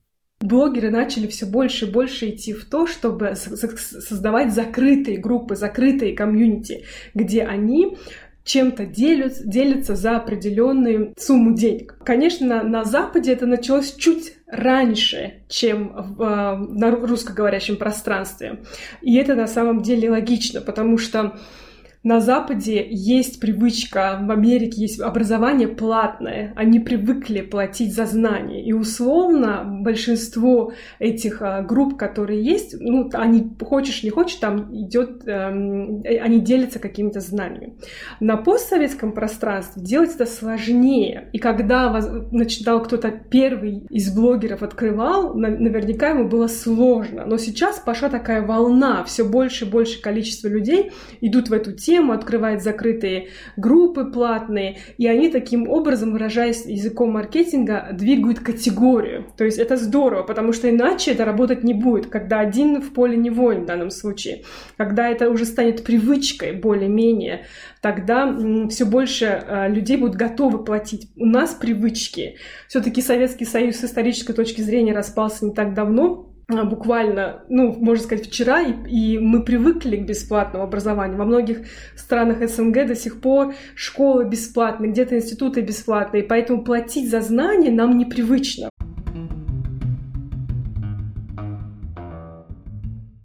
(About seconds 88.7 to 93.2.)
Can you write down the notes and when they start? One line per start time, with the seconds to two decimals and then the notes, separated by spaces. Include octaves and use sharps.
88.80 E3
88.97 F#3
89.07 F3
89.15 E3
89.30 D#3
89.48 C3
89.65 C3
89.81 B2
89.98 C3
90.14 C#3
90.32 C3
90.49 B2
90.65 A2
90.76 A2
90.82 G#2
90.99 A2
91.16 A2
91.29 G2
91.37 G#2
91.60 G#2
91.83 E2
91.96 F2
92.10 E2
92.49 F#2
92.66 G#2
92.84 A2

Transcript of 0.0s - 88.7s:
блогеры начали все больше и больше идти в то, чтобы создавать закрытые группы, закрытые комьюнити, где они чем-то делят, делятся за определенную сумму денег. Конечно, на, Западе это началось чуть раньше, чем в, э, на русскоговорящем пространстве. И это на самом деле логично, потому что на Западе есть привычка, в Америке есть образование платное, они привыкли платить за знания. И условно большинство этих а, групп, которые есть, ну, они, хочешь не хочешь, там идет, эм, э, они делятся какими-то знаниями. На постсоветском пространстве делать это сложнее. И когда начинал кто-то первый из блогеров открывал, наверняка ему было сложно. Но сейчас пошла такая волна, все больше и больше количество людей идут в эту тему, тему, открывает закрытые группы платные, и они таким образом, выражаясь языком маркетинга, двигают категорию. То есть это здорово, потому что иначе это работать не будет, когда один в поле не воин в данном случае. Когда это уже станет привычкой более-менее, тогда все больше э, людей будут готовы платить. У нас привычки. Все-таки Советский Союз с исторической точки зрения распался не так давно, буквально, ну, можно сказать, вчера, и, и мы привыкли к бесплатному образованию. Во многих странах СНГ до сих пор школы бесплатные, где-то институты бесплатные, поэтому платить за знания нам непривычно.